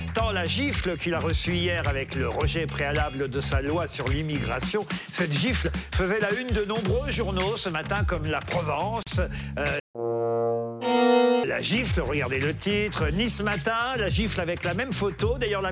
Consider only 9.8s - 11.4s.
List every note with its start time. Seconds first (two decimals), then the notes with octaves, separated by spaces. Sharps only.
9.96 A#2
10.82 A#3 B3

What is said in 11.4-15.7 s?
la gifle, regardez le titre, Nice Matin, la gifle avec la même photo, d'ailleurs la